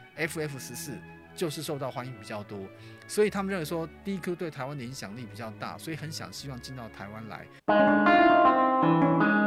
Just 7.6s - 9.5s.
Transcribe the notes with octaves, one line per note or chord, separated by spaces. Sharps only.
G#3 D#4
C#4
D4
D#4 F4
E4
D#4
C4
E3 D4
C#4
G#3 D#4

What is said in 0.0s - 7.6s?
FF 十四 就是受到欢迎比较多，所以他们认为说 DQ 对台湾的影响力比较大，所以很想希望进到台湾来。